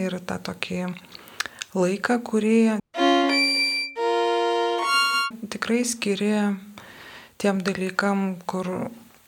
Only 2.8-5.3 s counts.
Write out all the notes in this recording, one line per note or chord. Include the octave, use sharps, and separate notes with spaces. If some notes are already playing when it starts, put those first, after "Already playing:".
C#4 F4
D7
F4 A#4
C#6 F6